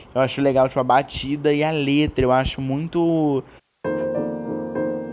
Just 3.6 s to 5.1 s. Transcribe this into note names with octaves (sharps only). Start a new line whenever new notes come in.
F2 D#3 A#3 C5
C5
F2 D#3 A#3 D5
F2 D#3 A#3
F2 D#3 A#3 C5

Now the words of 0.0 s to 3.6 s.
Eu acho legal, tipo, a batida e a letra. Eu acho muito